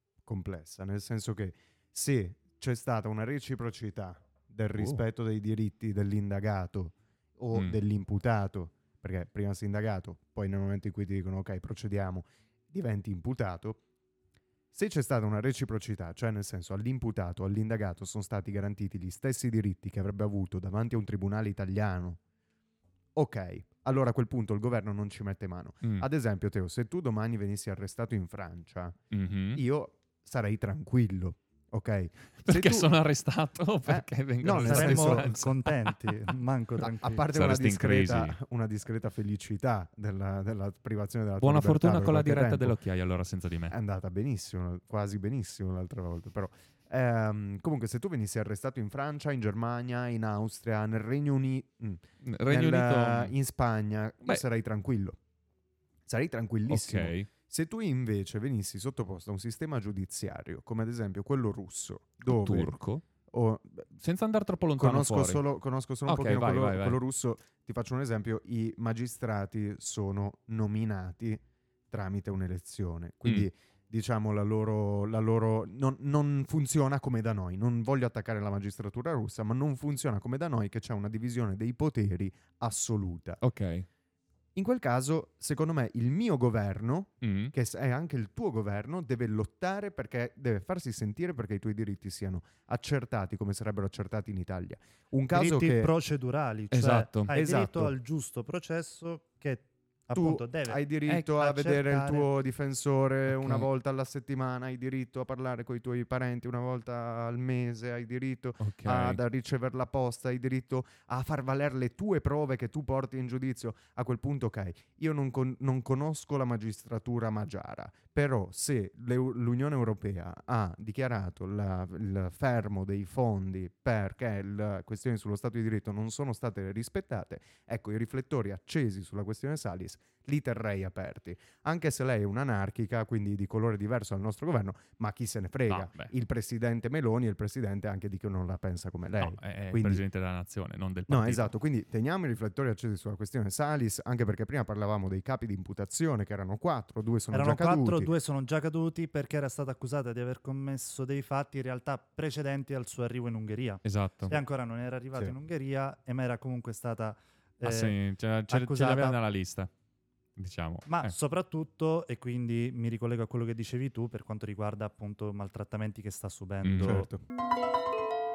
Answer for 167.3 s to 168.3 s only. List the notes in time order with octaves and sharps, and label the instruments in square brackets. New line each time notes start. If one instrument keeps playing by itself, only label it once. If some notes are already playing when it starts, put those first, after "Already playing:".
Already playing: [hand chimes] B3
[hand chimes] F5 [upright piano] C6
[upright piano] B5
[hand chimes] B4
[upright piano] E5
[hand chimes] E5 [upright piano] B5
[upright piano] C6
[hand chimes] A4
[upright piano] C6
[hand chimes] F5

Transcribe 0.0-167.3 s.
complessa, nel senso che se c'è stata una reciprocità del rispetto dei diritti dell'indagato o Mm. dell'imputato, perché prima sei indagato, poi nel momento in cui ti dicono ok, procediamo, diventi imputato. Se c'è stata una reciprocità, cioè nel senso all'imputato, all'indagato sono stati garantiti gli stessi diritti che avrebbe avuto davanti a un tribunale italiano, ok, allora a quel punto il governo non ci mette mano. Mm. Ad esempio, Teo, se tu domani venissi arrestato in Francia, Mhm. io sarei tranquillo, ok? Perché tu- sono arrestato o perché vengono no, nel arrestati in senso- Francia? contenti, manco A- tranquilli. A parte una discreta, una discreta felicità della, della privazione della Buona fortuna con la diretta tempo. dell'occhiaio allora senza di me. È andata benissimo, quasi benissimo l'altra volta, però. ehm, comunque, se tu venissi arrestato in Francia, in Germania, in Austria, nel Regno Unito, Regno Unito... in Spagna, Beh. sarei tranquillo. Sarei tranquillissimo. Ok. Se tu invece venissi sottoposto a un sistema giudiziario, come ad esempio quello russo, dove Turco. o- Senza andare troppo lontano conosco, solo, conosco solo un Ok, pochino vai, quello, vai, vai. quello russo, ti faccio un esempio, i magistrati sono nominati tramite un'elezione, quindi Mm. diciamo la loro, la loro non, non funziona come da noi, non voglio attaccare la magistratura russa, ma non funziona come da noi che c'è una divisione dei poteri assoluta. Ok. In quel caso, secondo me, il mio governo Mm. che è anche il tuo governo, deve lottare perché deve farsi sentire perché i tuoi diritti siano accertati come sarebbero accertati in Italia. Un caso diritti che procedurali, cioè Esatto. hai Esatto. diritto al giusto processo che appunto deve hai diritto ecco, a vedere il accertare- tuo difensore Ok. una volta alla settimana, hai diritto a parlare con i tuoi parenti una volta al mese, hai diritto Ok. ad a ricevere la posta, hai diritto a far valere le tue prove che tu porti in giudizio. A quel punto, ok, io non, con- non conosco la magistratura magiara, però se l'Unione Europea ha dichiarato la- il fermo dei fondi perché le questioni sullo Stato di diritto non sono state rispettate, ecco, i riflettori accesi sulla questione Salis li terrei aperti. Anche se lei è un'anarchica, quindi di colore diverso dal nostro governo, ma chi se ne frega? No, il presidente Meloni è il presidente anche di chi non la pensa come lei. No, è il Quindi- presidente della nazione, non del No, partito. esatto, quindi teniamo i riflettori accesi sulla questione Salis, anche perché prima parlavamo dei capi di imputazione che erano quattro, due sono Erano già quattro, caduti. due sono già caduti perché era stata accusata di aver commesso dei fatti in realtà precedenti al suo arrivo in Ungheria. Esatto. E ancora non era arrivata Sì. in Ungheria, e ma era comunque stata... Ah, eh, sì, ce, ce- ce accusata- l'aveva nella lista, diciamo. Ma Eh, soprattutto, e quindi mi ricollego a quello che dicevi tu per quanto riguarda appunto maltrattamenti che sta subendo Mm. Certo.